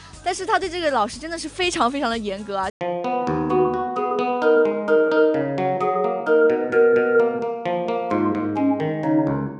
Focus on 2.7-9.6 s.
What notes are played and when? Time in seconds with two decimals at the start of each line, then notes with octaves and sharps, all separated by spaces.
2.81 F3
3.04 B3
3.27 D#2
3.50 B3 F#4
3.74 F#4
3.97 B3 G#4
4.19 B3
4.42 D#4 A#4
4.65 G#3
4.88 D#4 A#4
5.12 D#4
5.34 C#3
5.58 F#3
5.81 F#3 G#4
6.04 A#3
6.27 D#4 A#4
6.50 B2
6.72 B2 A#4
6.96 B2
7.20 A#3
7.42 A#3
7.66 F3
7.88 A#3
8.11 G#2 F4
8.35 G#2
8.57 G#3 C#4
8.80 D#3
9.03 C#3 D#4
9.27 C#2